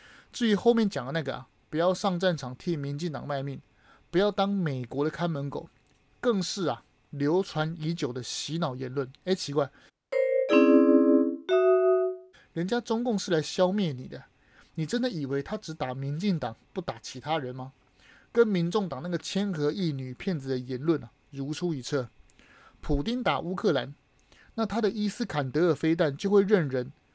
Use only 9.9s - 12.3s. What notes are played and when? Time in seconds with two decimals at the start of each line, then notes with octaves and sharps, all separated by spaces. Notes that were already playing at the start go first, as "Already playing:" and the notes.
10.12 A#4 C5 C#5
10.49 C4 C#4 D#4 E4 G#4 D5
11.49 F#4 E5 D#6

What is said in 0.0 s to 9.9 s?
至于后面讲的那个啊。不要上战场替民进党卖命，不要当美国的看门狗，更是啊流传已久的洗脑言论。哎，奇怪，